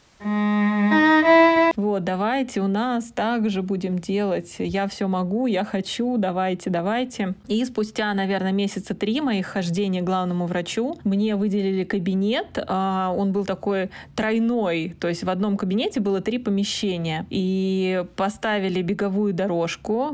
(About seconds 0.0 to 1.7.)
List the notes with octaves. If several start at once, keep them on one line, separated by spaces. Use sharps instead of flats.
G#3
D#4
E4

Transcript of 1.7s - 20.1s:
Вот давайте у нас также будем делать, я все могу, я хочу, давайте, давайте. И спустя, наверное, месяца три моих хождения к главному врачу мне выделили кабинет, а, он был такой тройной, то есть в одном кабинете было три помещения, и поставили беговую дорожку,